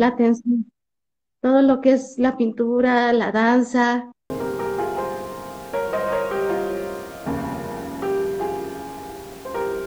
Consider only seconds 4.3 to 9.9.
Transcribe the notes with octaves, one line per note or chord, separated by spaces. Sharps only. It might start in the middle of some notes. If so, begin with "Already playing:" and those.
Already playing: G1 F2 C3 D#3 A#3 G#4 C5
G4 A#4
G4 A#4
F4 G#4
G#4 C5
A#4 C#5
C5 D#5
C5
A#4 C#5
G4
F4
F1 D#2 C#3
G4
F4 G#4
C5
G4 A#4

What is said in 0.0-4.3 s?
la atención. Todo lo que es la pintura, la danza,